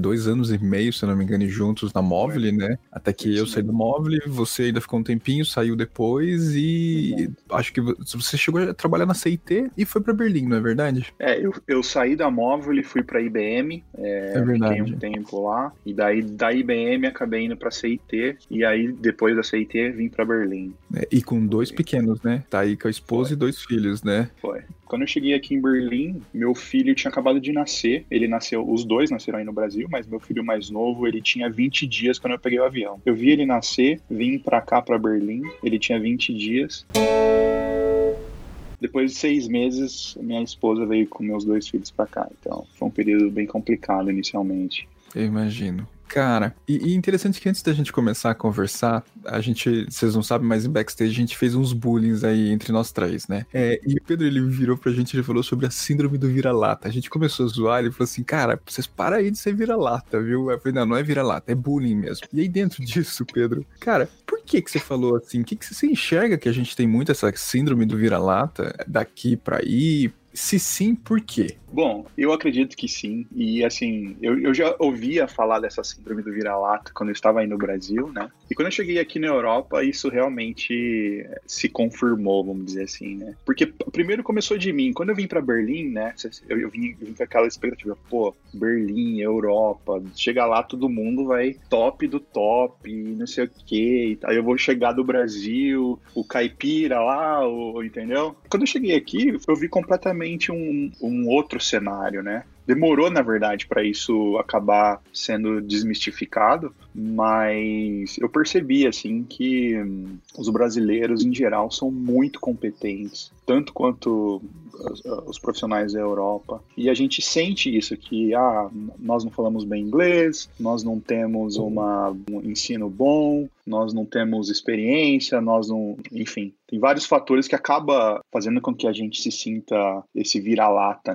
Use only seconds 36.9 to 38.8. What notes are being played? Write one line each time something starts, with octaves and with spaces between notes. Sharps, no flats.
A3 C#4 A4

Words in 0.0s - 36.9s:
Dois anos e meio, se não me engano, juntos na Móvel, né? Até que eu saí do Móvel, você ainda ficou um tempinho, saiu depois e acho que você chegou a trabalhar na CIT e foi para Berlim, não é verdade? É, eu, eu saí da Móvel e fui para IBM. É, é verdade. Fiquei um tempo lá. E daí da IBM acabei indo para CIT. E aí depois da CIT vim para Berlim. É, e com dois pequenos, né? Tá aí com a esposa Foi. e dois filhos, né? Foi. Quando eu cheguei aqui em Berlim, meu filho tinha acabado de nascer. Ele nasceu, os dois nasceram aí no Brasil, mas meu filho mais novo, ele tinha 20 dias quando eu peguei o avião. Eu vi ele nascer, vim pra cá, pra Berlim, ele tinha 20 dias.